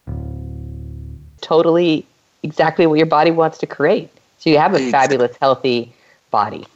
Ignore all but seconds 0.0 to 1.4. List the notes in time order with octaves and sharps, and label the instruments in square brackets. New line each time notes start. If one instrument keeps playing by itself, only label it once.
[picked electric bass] D1